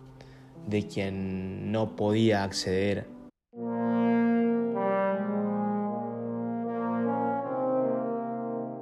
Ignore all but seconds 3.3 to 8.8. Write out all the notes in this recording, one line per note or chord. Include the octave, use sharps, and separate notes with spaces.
A#2 F3 A#3
C3 F3
G3
A#2 F3 G#3
A#2 F3 A#3
A#2 F3 A#3
C#4
C3 D#3 C4
A#3
C3 D#3